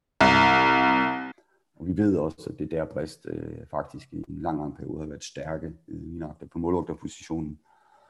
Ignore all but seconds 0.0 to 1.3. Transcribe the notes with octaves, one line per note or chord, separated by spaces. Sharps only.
C2